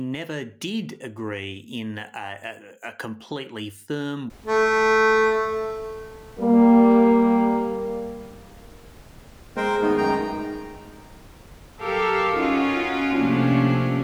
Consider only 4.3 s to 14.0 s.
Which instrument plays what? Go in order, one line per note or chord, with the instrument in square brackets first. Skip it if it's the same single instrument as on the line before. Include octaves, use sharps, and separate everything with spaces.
[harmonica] A3
[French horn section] G3 A#3
[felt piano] G#3 [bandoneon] A#4 C5 G5
[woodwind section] D#3 A3 D#4 [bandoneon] B3
[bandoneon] F#2 G5 A#5
[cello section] F#3 G4 A4 A#4 F5
C#4 D#4 F4 F#4
C3 F3 A3 A#3 C#4 D4